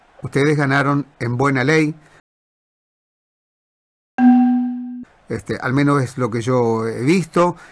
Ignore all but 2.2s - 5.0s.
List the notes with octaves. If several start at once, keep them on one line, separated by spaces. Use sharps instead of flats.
B3